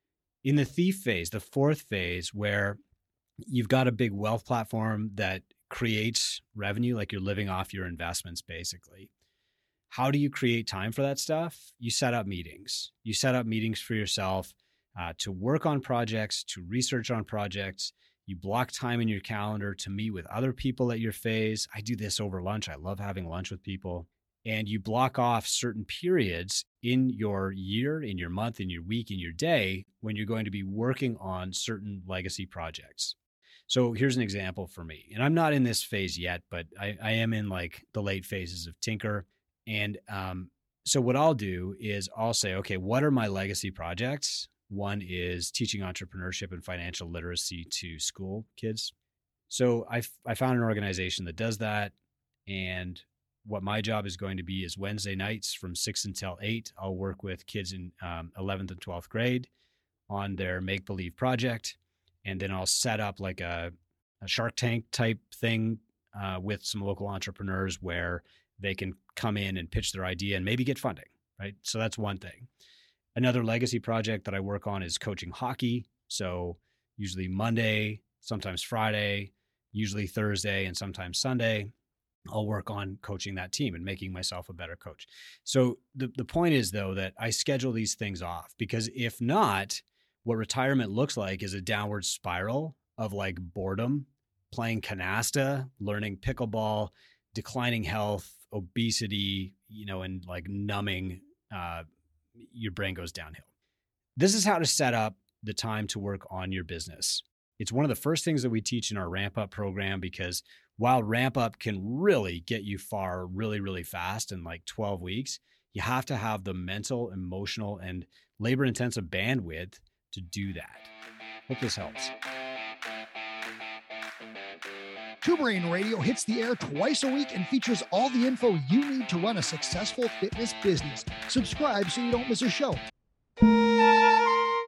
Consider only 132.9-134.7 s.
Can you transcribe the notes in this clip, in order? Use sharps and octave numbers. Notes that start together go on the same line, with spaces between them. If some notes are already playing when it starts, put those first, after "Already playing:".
A3 A#4
A5
C6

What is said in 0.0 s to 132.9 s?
In the thief phase, the fourth phase, where you've got a big wealth platform that creates revenue, like you're living off your investments basically. How do you create time for that stuff? You set up meetings. You set up meetings for yourself uh, to work on projects, to research on projects. You block time in your calendar to meet with other people at your phase. I do this over lunch. I love having lunch with people and you block off certain periods in your year, in your month, in your week, in your day when you're going to be working on certain legacy projects. So here's an example for me. And I'm not in this phase yet, but I, I am in like the late phases of Tinker. And um, so what I'll do is I'll say, okay, what are my legacy projects? One is teaching entrepreneurship and financial literacy to school kids. So I, I found an organization that does that. And what my job is going to be is Wednesday nights from six until eight. I'll work with kids in um, 11th and 12th grade on their make believe project. And then I'll set up like a, a Shark Tank type thing uh, with some local entrepreneurs where they can come in and pitch their idea and maybe get funding, right? So that's one thing. Another legacy project that I work on is coaching hockey. So usually Monday, sometimes Friday, usually Thursday, and sometimes Sunday. I'll work on coaching that team and making myself a better coach. So the, the point is though that I schedule these things off because if not, what retirement looks like is a downward spiral of like boredom, playing canasta, learning pickleball, declining health, obesity, you know, and like numbing, uh, your brain goes downhill. This is how to set up the time to work on your business. It's one of the first things that we teach in our ramp up program because while ramp up can really get you far really, really fast in like 12 weeks, you have to have the mental, emotional, and labor intensive bandwidth to do that. Hope this helps. Two Brain Radio hits the air twice a week and features all the info you need to run a successful fitness business. Subscribe so you don't miss a show.